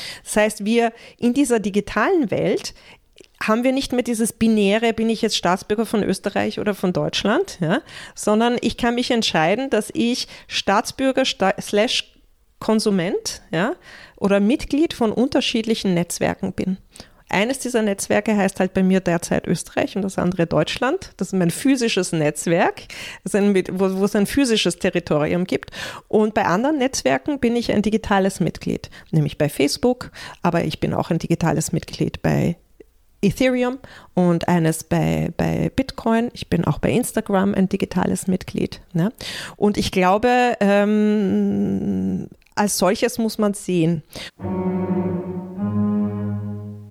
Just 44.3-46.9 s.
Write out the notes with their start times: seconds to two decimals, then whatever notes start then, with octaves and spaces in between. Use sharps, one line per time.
44.40 G2 F3 F#3
45.56 G#2 G#3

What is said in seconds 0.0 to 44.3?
Das heißt, wir in dieser digitalen Welt haben wir nicht mehr dieses binäre, bin ich jetzt Staatsbürger von Österreich oder von Deutschland, ja? sondern ich kann mich entscheiden, dass ich Staatsbürger slash Konsument ja, oder Mitglied von unterschiedlichen Netzwerken bin. Eines dieser Netzwerke heißt halt bei mir derzeit Österreich und das andere Deutschland. Das ist mein physisches Netzwerk, wo, wo es ein physisches Territorium gibt. Und bei anderen Netzwerken bin ich ein digitales Mitglied, nämlich bei Facebook, aber ich bin auch ein digitales Mitglied bei Ethereum und eines bei, bei Bitcoin. Ich bin auch bei Instagram ein digitales Mitglied. Ne? Und ich glaube, ähm, als solches muss man sehen.